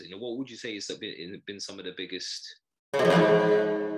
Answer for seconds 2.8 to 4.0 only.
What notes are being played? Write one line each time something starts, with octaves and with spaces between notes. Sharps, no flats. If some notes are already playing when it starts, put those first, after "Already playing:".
C#3
B2
F2
E2
G#2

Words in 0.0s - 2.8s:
You know, what would you say has been, been some of the biggest